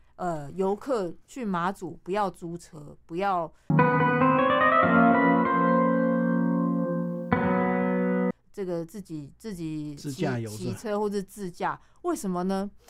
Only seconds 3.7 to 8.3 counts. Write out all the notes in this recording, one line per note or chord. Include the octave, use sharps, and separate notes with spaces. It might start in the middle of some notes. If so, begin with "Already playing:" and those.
Already playing: D#3 F#3 A#3 C#4
B3 B4
B3 B4
C4 C5
C#5
D5
D#5
E5
F3 A#3 C#4 F4 F5
B4 B5
C5 C6
F#3 B3